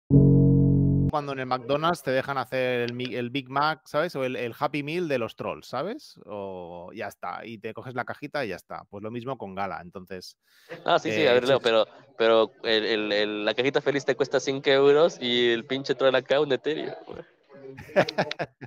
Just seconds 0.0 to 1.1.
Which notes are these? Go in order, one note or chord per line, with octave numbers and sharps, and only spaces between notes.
F#1 F#2 C#3